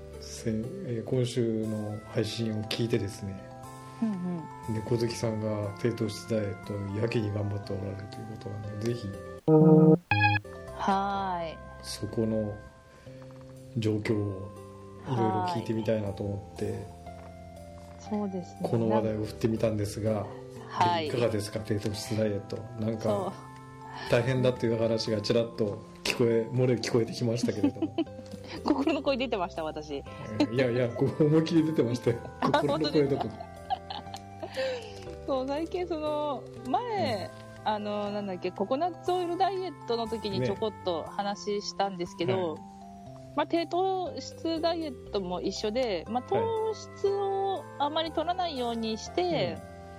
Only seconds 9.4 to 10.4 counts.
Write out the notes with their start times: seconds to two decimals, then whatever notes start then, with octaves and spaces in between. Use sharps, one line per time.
9.48 D#3
9.61 F3
10.11 G#2 G#5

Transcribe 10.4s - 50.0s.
はーい。そこの状況をいろいろ聞いてみたいなと思ってそうですね。この話題を振ってみたんですが、はい。いかがですか？低糖質ダイエット。なんそか大変だっていう話がちらっと聞こえ漏れ聞こえてきましたけれども。う 心の声出てました私。えーいやいや思いっきり出てましたよ。心の声どころそう最近その前、あのなんだっけココナッツオイルダイエットの時にね。ちょこっと話したんですけど、まあ、低糖質ダイエットも一緒で、まあ、糖質をあまり取らないようにして、